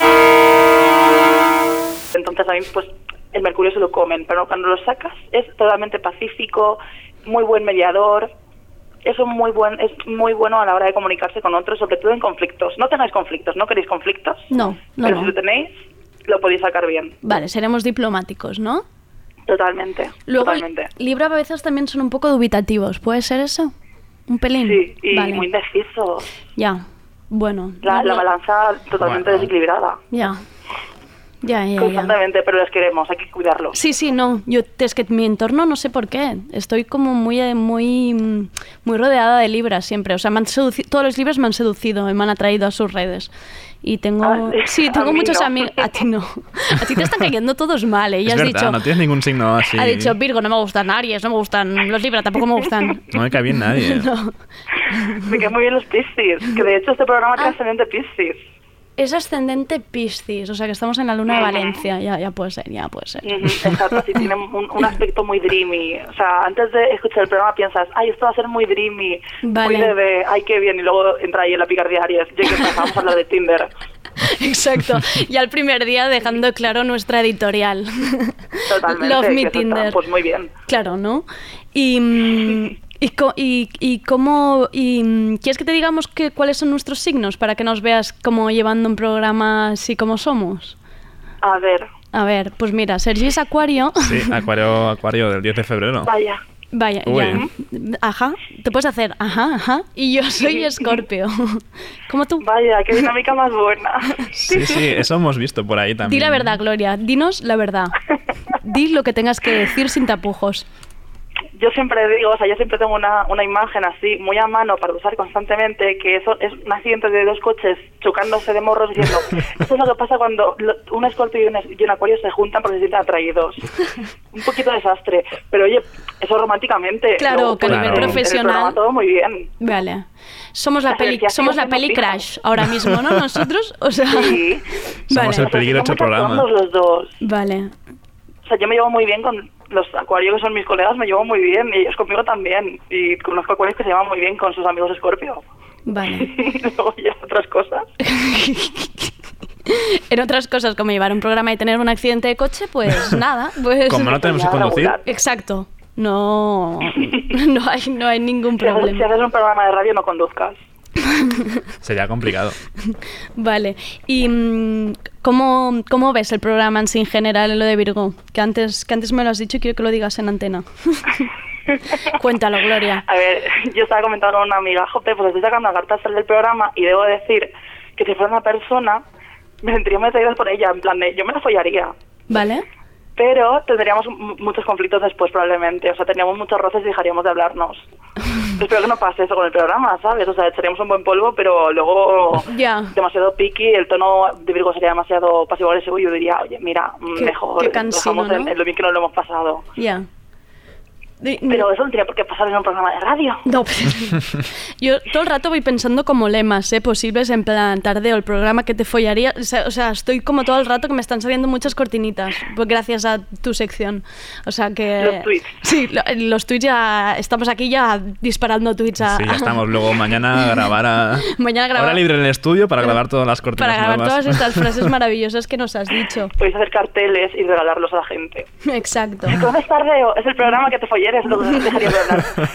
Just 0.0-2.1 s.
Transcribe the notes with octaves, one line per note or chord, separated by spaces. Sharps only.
D#3 E4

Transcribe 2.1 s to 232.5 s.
Entonces a mí pues el Mercurio se lo comen. Pero cuando lo sacas es totalmente pacífico, muy buen mediador. Es un muy buen es muy bueno a la hora de comunicarse con otros, sobre todo en conflictos. No tengáis conflictos, no queréis conflictos, No, no, pero no. si lo tenéis, lo podéis sacar bien. Vale, seremos diplomáticos, ¿no? Totalmente. Luego, totalmente. Libra a veces también son un poco dubitativos. ¿Puede ser eso? ¿Un pelín? Sí, y Vale. muy indeciso. Ya. Bueno. La, balanza totalmente Bueno. desequilibrada. Ya. Ya, ya, ya. Constantemente, pero les queremos, hay que cuidarlos. Sí, sí, no. Yo es que mi entorno no sé por qué. Estoy como muy, eh, muy, mm, muy rodeada de libras siempre. O sea, me han seduci- todos los libros me han seducido y me han atraído a sus redes. Y tengo, Ah, sí, tengo muchos no. amigos. A ti no. A ti te están cayendo todos mal. ¿eh? Y es has verdad, dicho, no tienes ningún signo así. ha dicho Virgo, no me gustan Aries, no me gustan los libras, tampoco me gustan. No me cae bien nadie. No. Me quedan muy bien los Piscis, que de hecho este programa Ah. tiene ascendente Piscis. Es ascendente Piscis, o sea que estamos en la luna de Valencia. Ya, ya puede ser, ya puede ser. Exacto, así tiene un, un aspecto muy dreamy. O sea, antes de escuchar el programa piensas, ay, esto va a ser muy dreamy, Vale. muy de, ay, qué bien, y luego entra ahí en la picardía Aries, ya que empezamos a hablar de Tinder. Exacto. Ya el primer día dejando claro nuestra editorial. Totalmente. Love me está, Tinder. pues muy bien. Claro, ¿no? Y, mm, y, co- y, y cómo... Y, mm, ¿Quieres que te digamos que, cuáles son nuestros signos para que nos veas como llevando un programa así como somos? A ver, A ver, pues mira, Sergi es Acuario. Sí, Acuario, Acuario del 10 de febrero. vaya. Vaya, Uy. ya. Ajá. Te puedes hacer, ajá, ajá. Y yo soy Escorpio. Como tú. Vaya, qué dinámica más buena. Sí, sí, eso hemos visto por ahí Di también. la verdad, Gloria. Dinos la verdad. Di lo que tengas que decir sin tapujos. Yo siempre digo, o sea, yo siempre tengo una, una imagen así, muy a mano para usar constantemente, que eso es un accidente de dos coches chocándose de morros diciendo, eso es lo que pasa cuando lo- un escorpio y un, es- y un acuario se juntan porque se sienten atraídos. Un poquito desastre, pero oye, eso románticamente. Claro, luego, que a pues, nivel profesional- programa todo muy bien. Vale. Somos la Las peli, somos la peli. Crash ahora mismo, ¿no? Nosotros, o sea, Sí. Somos el peligro hecho programa. Somos los dos. vale. O sea, yo me llevo muy bien con los acuarios que son mis colegas, me llevo muy bien, y ellos conmigo también. Y conozco acuarios que se llevan muy bien con sus amigos Escorpio. Vale. Y luego ya otras cosas. En otras cosas, como llevar un programa y tener un accidente de coche, pues nada. Pues, Como no tenemos que conducir. Exacto. No, no hay, no hay ningún haces, si problema. haces un programa de radio, no conduzcas. Sería complicado. Vale. ¿Y mm, ¿cómo, cómo ves el programa en sí en general, en lo de Virgo? Que antes, que antes me lo has dicho y quiero que lo digas en antena. Cuéntalo, Gloria. A ver, yo estaba comentando con una amiga, jope, pues estoy sacando la carta astral del programa y debo decir que si fuera una persona, me sentiría muy atraída por ella, en plan de, yo me la follaría. ¿Vale? Pero tendríamos muchos conflictos después probablemente, o sea, tendríamos muchos roces y dejaríamos de hablarnos. Espero que no pase eso con el programa, ¿sabes? O sea, echaríamos un buen polvo, pero luego Ya. demasiado piqui, el tono de Virgo sería demasiado pasivo-agresivo y yo diría, oye, mira, Qué- mejor qué cansino, dejamos ¿no? en lo bien que nos lo hemos pasado. Ya. Di- Pero eso no tendría por qué pasar en un programa de radio. No, yo todo el rato voy pensando como lemas, ¿eh? Posibles, en plan, tardeo, el programa que te follaría. O sea, o estoy como todo el rato que me están saliendo muchas cortinitas, pues gracias a tu sección. O sea que... Los tweets. Sí, lo- los tweets ya... Estamos aquí ya disparando tweets a... Sí, ya estamos. Luego mañana grabar a... Mañana grabar- Hora libre en el estudio para grabar todas las cortinas Para grabar nuevas. todas estas frases maravillosas que nos has dicho. Podéis hacer carteles y regalarlos a la gente. Exacto. ¿Cómo es Tardeo? Es el programa que te folleres, lo de hablar.